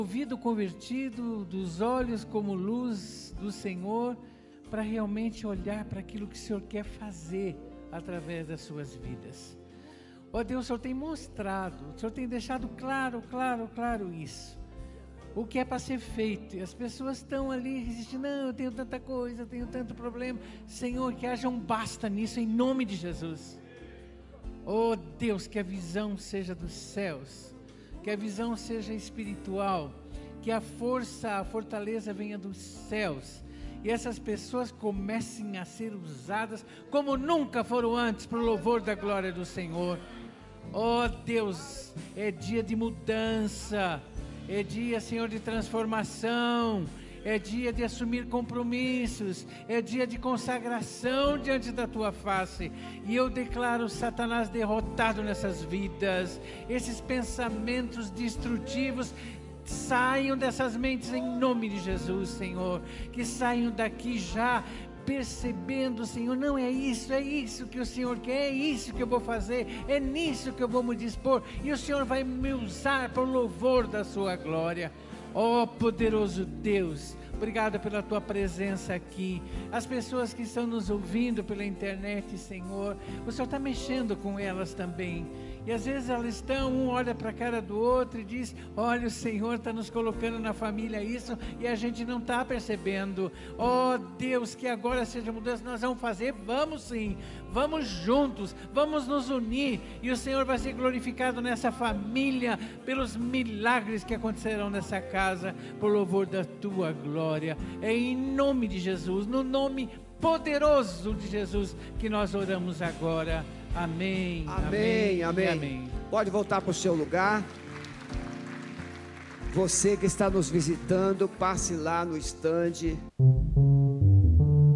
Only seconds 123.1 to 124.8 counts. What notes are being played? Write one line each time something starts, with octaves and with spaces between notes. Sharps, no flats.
C3
G#1
C#3
G2
E2
D3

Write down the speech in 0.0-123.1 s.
ouvido convertido, dos olhos como luz do Senhor, para realmente olhar para aquilo que o Senhor quer fazer através das suas vidas. Ó oh Deus, o Senhor tem mostrado, o Senhor tem deixado claro, claro, claro isso. O que é para ser feito. E as pessoas estão ali resistindo, não, eu tenho tanta coisa, eu tenho tanto problema. Senhor, que haja um basta nisso em nome de Jesus. Oh Deus, que a visão seja dos céus, que a visão seja espiritual, que a força, a fortaleza venha dos céus. E essas pessoas comecem a ser usadas como nunca foram antes para o louvor da glória do Senhor. Oh Deus, é dia de mudança, é dia, Senhor, de transformação, é dia de assumir compromissos, é dia de consagração diante da tua face. E eu declaro Satanás derrotado nessas vidas, esses pensamentos destrutivos saiam dessas mentes em nome de Jesus, Senhor, que saiam daqui já percebendo, Senhor, não é isso, é isso que o Senhor quer, é isso que eu vou fazer, é nisso que eu vou me dispor, e o Senhor vai me usar para o louvor da Sua glória. Ó oh, poderoso Deus, obrigado pela tua presença aqui. As pessoas que estão nos ouvindo pela internet, Senhor, o Senhor está mexendo com elas também. E às vezes elas estão, um olha para a cara do outro e diz: Olha, o Senhor está nos colocando na família isso e a gente não está percebendo. Oh Deus, que agora seja mudança, nós vamos fazer, vamos sim, vamos juntos, vamos nos unir e o Senhor vai ser glorificado nessa família pelos milagres que acontecerão nessa casa, por louvor da tua glória. É em nome de Jesus, no nome poderoso de Jesus que nós oramos agora. Amém. Amém, amém. amém. Pode voltar para o seu lugar. Você que está nos visitando, passe lá no estande.